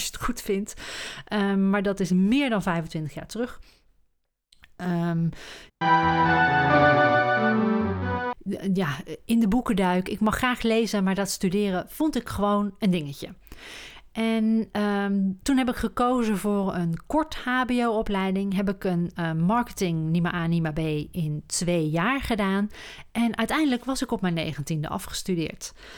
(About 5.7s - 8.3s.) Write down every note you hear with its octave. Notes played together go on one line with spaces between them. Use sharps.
E3 G5 B5
E2
E2 F#5 A5
C#3
D4 D5 F#5
B2
B2
A3
G3
F#2
B3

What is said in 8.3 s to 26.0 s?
ja, in de boeken duik. Ik mag graag lezen, maar dat studeren vond ik gewoon een dingetje. En um, toen heb ik gekozen voor een kort HBO-opleiding. Heb ik een uh, marketing NIMA A, NIMA B in twee jaar gedaan. En uiteindelijk was ik op mijn negentiende afgestudeerd.